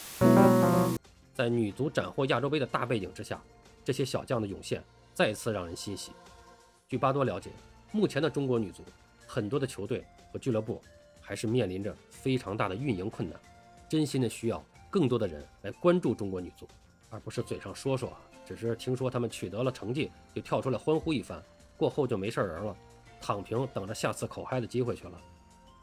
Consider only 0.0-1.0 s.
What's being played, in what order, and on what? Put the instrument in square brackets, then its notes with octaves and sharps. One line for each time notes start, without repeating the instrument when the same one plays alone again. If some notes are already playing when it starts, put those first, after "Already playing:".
[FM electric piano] B2 G#3 B3 E4 [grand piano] F#3
[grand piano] G3
F#3
F3
F#3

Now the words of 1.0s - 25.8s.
在女足斩获亚洲杯的大背景之下，这些小将的涌现再次让人欣喜。据巴多了解，目前的中国女足很多的球队和俱乐部还是面临着非常大的运营困难，真心的需要更多的人来关注中国女足，而不是嘴上说说。只是听说他们取得了成绩，就跳出来欢呼一番，过后就没事人了，躺平等着下次口嗨的机会去了。